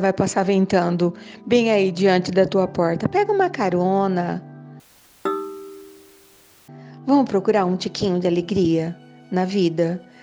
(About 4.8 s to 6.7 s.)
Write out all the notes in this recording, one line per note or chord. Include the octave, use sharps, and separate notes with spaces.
D#4 G4 D#6 E6